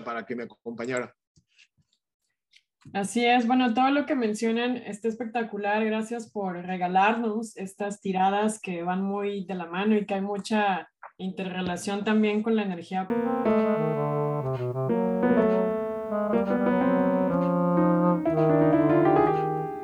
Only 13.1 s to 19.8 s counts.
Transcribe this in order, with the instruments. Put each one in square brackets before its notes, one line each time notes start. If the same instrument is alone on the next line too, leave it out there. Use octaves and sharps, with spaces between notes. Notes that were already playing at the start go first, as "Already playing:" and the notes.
Already playing: [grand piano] A#3 B3
[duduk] C4
[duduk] G#3 [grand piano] A3
[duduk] G#3
D#3
D3
C3
B2
C3
[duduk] F#3 [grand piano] A#3
[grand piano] B3
A#3
A3
[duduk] G#3
G#3
[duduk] G3 [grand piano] A#3
[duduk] G3
[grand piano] B3
[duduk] G3
[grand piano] B3
[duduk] F#3
[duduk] F#3 [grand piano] C4
[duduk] F3 [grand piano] C#4
[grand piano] D#4
[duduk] D#3 [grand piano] E4
[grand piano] E4
D4
D#4
[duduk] D3 [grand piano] E4
[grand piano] F4
G4
[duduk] D#3 [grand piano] G#4
[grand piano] G4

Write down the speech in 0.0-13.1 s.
para que me acompañara. Así es, bueno, todo lo que mencionan está espectacular. Gracias por regalarnos estas tiradas que van muy de la mano y que hay mucha interrelación también con la energía